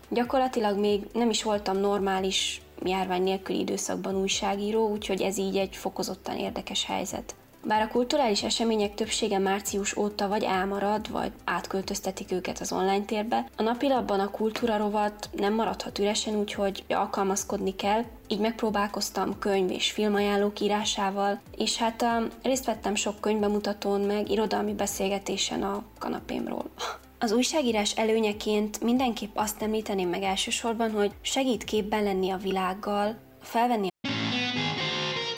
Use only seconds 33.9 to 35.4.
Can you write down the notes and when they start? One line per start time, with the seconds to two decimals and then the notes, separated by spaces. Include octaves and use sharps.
34.05 A2 C#4
34.30 B3
34.57 D#3 G#4
34.78 F#4 C5
35.16 A#4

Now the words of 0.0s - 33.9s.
Gyakorlatilag még nem is voltam normális járvány nélküli időszakban újságíró, úgyhogy ez így egy fokozottan érdekes helyzet. Bár a kulturális események többsége március óta vagy elmarad, vagy átköltöztetik őket az online térbe, a napilapban a kultúra rovat nem maradhat üresen, úgyhogy alkalmazkodni kell, így megpróbálkoztam könyv és filmajánlók írásával, és hát um, részt vettem sok könyvbemutatón, meg irodalmi beszélgetésen a kanapémról. Az újságírás előnyeként mindenképp azt említeném meg elsősorban, hogy segít képben lenni a világgal, felvenni